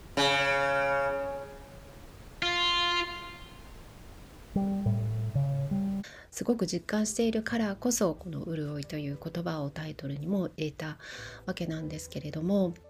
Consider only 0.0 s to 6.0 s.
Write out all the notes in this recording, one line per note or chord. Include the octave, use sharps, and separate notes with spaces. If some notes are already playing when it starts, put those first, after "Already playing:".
C#3
F4
G3
A2
C#3
G3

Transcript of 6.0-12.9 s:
すごく実感しているからこそこの「潤い」という言葉をタイトルにも入れたわけなんですけれども、